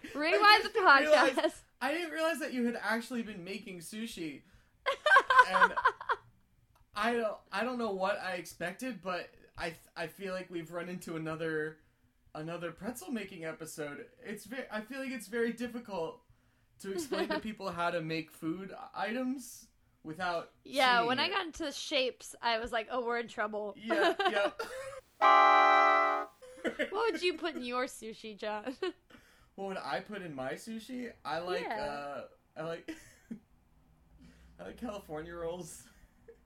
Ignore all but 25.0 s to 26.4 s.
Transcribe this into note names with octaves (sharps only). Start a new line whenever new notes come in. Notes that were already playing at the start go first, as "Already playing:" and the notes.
D4 F#4 G#4 E5 G5 G#5 C6 D6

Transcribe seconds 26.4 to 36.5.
what would you put in your sushi, John? what would I put in my sushi, I like Yeah. uh I like I like California rolls